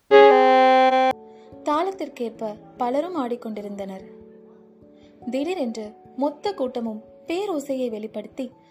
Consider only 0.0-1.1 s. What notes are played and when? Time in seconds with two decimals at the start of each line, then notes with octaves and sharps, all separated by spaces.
0.12 C#4 G#4
0.31 C4
0.91 C4